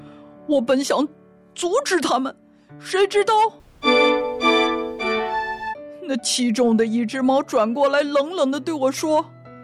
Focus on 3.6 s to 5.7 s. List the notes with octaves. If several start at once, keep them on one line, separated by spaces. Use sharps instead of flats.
B3 D4 A4 D6
B3 E4 A4 D6
A3 F#4 A4 D6
A5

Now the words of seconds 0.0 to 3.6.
我本想阻止他们，谁知道